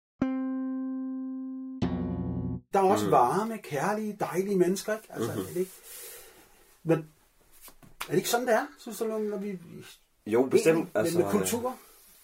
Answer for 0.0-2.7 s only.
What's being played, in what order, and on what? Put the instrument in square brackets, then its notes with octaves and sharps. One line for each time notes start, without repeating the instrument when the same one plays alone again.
[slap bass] C4
B1 F2 B2